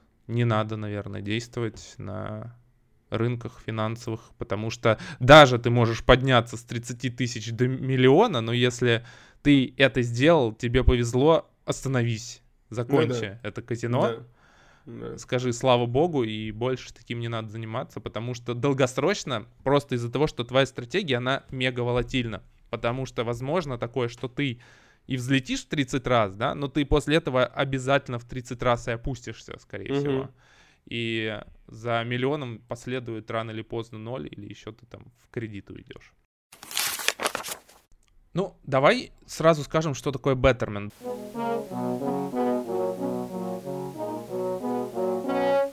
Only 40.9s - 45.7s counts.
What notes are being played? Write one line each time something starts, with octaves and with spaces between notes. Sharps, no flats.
B2 G#3 B3
C#3 G#3 A#3
B2 F#3
C#3 F#3 B3
B2 G#3 B3
A#2 F#3
B2 F#3 C#4
A#2 F#3
C#3 F#3
A#2 G#3 D#4
B2 F#3
B2 G#3 B3
A#2 F#3
B2 F#3 C#4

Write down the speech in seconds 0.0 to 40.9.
не надо, наверное, действовать на рынках финансовых, потому что даже ты можешь подняться с 30 тысяч до миллиона, но если ты это сделал, тебе повезло, остановись, закончи ну, да. это казино. Да. Да. Скажи слава богу, и больше таким не надо заниматься, потому что долгосрочно, просто из-за того, что твоя стратегия, она мега волатильна. Потому что возможно такое, что ты и взлетишь в 30 раз, да, но ты после этого обязательно в 30 раз и опустишься, скорее угу. всего. И за миллионом последует рано или поздно ноль, или еще ты там в кредит уйдешь. Ну, давай сразу скажем, что такое Betterment.